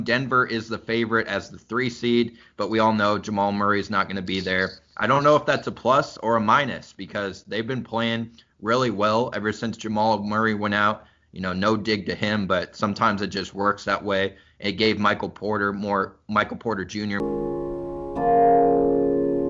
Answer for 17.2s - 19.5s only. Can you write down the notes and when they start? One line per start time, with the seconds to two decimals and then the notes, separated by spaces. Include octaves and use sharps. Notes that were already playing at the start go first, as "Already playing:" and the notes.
Already playing: D#3 G#3 C#4 F4
18.16 C#3 F3 A#3 F4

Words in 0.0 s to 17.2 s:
Denver is the favorite as the three seed, but we all know Jamal Murray is not going to be there. I don't know if that's a plus or a minus because they've been playing really well ever since Jamal Murray went out. You know, no dig to him, but sometimes it just works that way. It gave Michael Porter more, Michael Porter Jr.